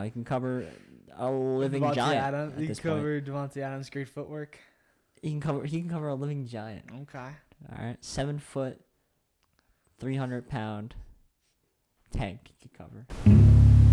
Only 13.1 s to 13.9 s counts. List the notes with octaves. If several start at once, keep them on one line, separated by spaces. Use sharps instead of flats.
C#2 G#2